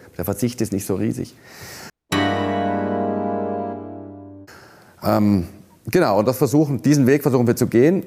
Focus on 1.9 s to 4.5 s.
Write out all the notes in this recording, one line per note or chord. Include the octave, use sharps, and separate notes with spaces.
G2 G3 G#3 A#3 E4 F#4 B5